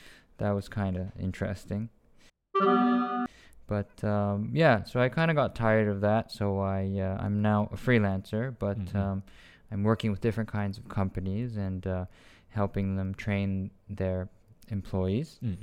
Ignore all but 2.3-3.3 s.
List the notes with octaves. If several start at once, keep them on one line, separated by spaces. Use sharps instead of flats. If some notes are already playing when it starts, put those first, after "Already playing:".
G4
G3
B3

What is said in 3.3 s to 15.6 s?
But um, yeah, so I kind of got tired of that. So I uh, I'm now a freelancer, but mm-hmm. um, I'm working with different kinds of companies and uh, helping them train their employees.